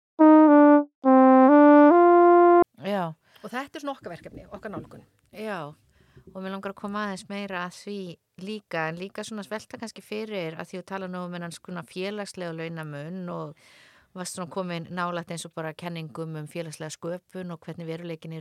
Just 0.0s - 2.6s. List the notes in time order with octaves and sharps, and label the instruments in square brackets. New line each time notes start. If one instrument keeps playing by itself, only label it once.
[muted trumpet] D#4
D4
C4
D4
F4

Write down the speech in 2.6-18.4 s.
já, Og þetta er svona okkar verkefni, okkar nálgun. Já, og mér langar að koma aðeins meira að því líka, en líka svona svelta kannski fyrir að því að tala nú um enn skona félagslega launamun og varst svona komin nálægt eins og bara kenningum um félagslega sköpun og hvernig veruleikin er